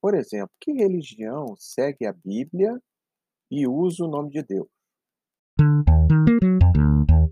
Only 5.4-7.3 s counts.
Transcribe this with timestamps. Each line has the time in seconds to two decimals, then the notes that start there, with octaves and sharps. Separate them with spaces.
5.59 D3
5.87 D#2
6.10 D#3
6.27 A#3
6.42 F#3
6.61 F2
6.75 D2
7.09 D#2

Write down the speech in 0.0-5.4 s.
Por exemplo, que religião segue a Bíblia e usa o nome de Deus?